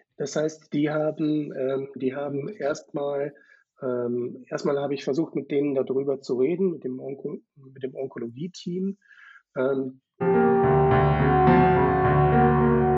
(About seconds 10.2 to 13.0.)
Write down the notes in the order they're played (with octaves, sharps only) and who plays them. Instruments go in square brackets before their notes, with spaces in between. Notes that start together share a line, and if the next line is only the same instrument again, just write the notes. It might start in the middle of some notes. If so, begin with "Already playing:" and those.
Already playing: [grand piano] C#3 F3 [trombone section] G4
[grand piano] A#3
D2
D2
[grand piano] C#3 [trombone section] F#4
[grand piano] F3
C#3
D2
A#3
A#3